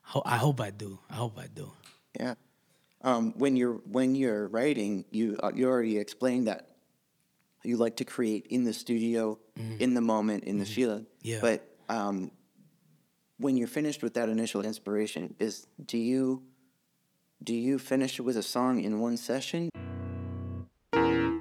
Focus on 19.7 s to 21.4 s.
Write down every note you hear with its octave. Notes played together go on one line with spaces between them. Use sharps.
F#2 B2 E4
E2 A#2 C#4 E4 A#4